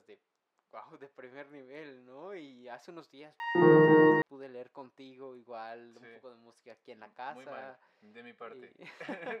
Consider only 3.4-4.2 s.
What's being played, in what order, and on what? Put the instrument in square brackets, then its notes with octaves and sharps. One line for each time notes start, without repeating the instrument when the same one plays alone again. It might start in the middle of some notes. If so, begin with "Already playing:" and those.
Already playing: [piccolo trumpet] A#5
[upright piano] F3
D#3
D#3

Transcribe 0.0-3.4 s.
de wow, de primer nivel, ¿no? Y hace unos días